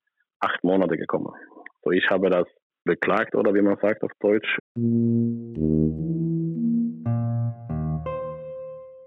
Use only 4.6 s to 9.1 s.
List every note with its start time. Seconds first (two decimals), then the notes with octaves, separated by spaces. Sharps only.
4.77 A#2
5.56 D#2
5.99 E3
6.56 A#3
7.06 A#2
7.70 D#2
8.06 C5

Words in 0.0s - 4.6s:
acht Monate gekommen. So, ich habe das beklagt oder wie man sagt auf Deutsch.